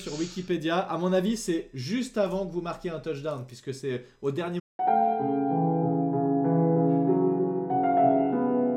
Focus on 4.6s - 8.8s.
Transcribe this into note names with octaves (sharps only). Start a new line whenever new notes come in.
F#5
A3 F5 G5
C#3
E3
C#3
C#3
E3
C#3
F#3
F#3
C#3 F#5
F5
C#3 E5 F#5
B3